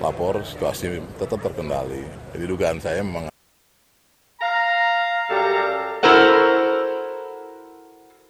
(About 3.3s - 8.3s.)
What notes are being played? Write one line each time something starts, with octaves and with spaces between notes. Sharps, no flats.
F5 A#5
F#2 G3 G4 A4 F5 A#5
E4 F#4 A4 A#4 C5 F#5